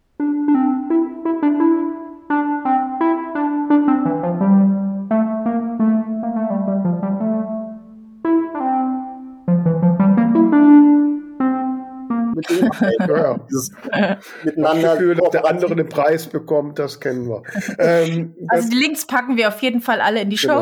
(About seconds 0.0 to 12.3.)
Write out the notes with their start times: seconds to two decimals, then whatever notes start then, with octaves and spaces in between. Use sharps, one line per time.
0.20 D4
0.48 D4
0.55 C4
0.90 E4
1.25 E4
1.43 D4
1.60 E4
2.30 D4
2.65 C4
3.01 E4
3.35 D4
3.70 D4
3.88 C4
4.05 E3
4.23 F3
4.41 G3
5.11 A3
5.46 A#3
5.80 A3
6.23 A#3
6.36 A3
6.50 G3
6.67 G3
6.85 F3
7.03 G3
7.20 A3
8.25 E4
8.55 D4
8.60 C4
9.48 F3
9.66 E3
9.82 F3
10.00 G3
10.17 A#3
10.35 E4
10.52 D4
11.40 C4
12.10 A#3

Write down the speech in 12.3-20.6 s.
mit dem? ja. Dieses Miteinander. Das Gefühl, dass der andere den Preis bekommt, das kennen wir. Ähm, also die Links packen wir auf jeden Fall alle in die genau.